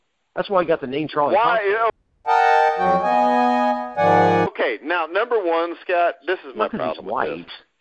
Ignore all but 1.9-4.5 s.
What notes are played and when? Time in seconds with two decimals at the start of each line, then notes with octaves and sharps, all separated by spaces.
2.27 A#4 D#5 F#5 G5 A5
2.78 F2 F#3 F#4 G5
3.03 B3 D#5 G#5
3.97 G#2 D#3 F3 D5 F#5 G#5